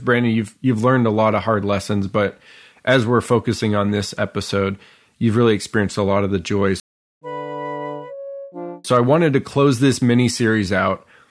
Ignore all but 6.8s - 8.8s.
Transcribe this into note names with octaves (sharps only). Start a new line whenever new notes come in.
D3 B4 B5
C#5
F3 D4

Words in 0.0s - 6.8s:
Brandon, you've you've learned a lot of hard lessons, but as we're focusing on this episode, you've really experienced a lot of the joys.